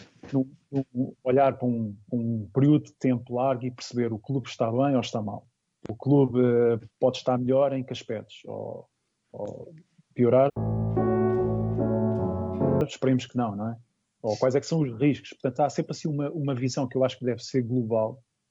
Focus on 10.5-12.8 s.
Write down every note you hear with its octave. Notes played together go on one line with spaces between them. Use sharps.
A1
A2 A3 C#4 F#4
A1
A2 A3 C#4 F#4
F#2
C#3 F3 A3 C4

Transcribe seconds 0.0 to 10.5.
no, no olhar para um, um, período de tempo largo e perceber o clube está bem ou está mal. O clube uh, pode estar melhor em que aspectos? Ou, ou piorar?